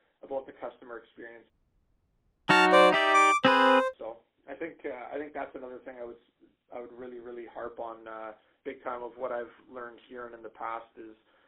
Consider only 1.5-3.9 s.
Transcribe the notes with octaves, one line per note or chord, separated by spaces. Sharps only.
F#3 D#4 F#4 A5 F6
C5 D5
D#4 G4 D5 E5
D6
C4 G#4 B4 C5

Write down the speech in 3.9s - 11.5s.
So I think uh, I think that's another thing I was I would really really harp on uh, big time of what I've learned here and in the past is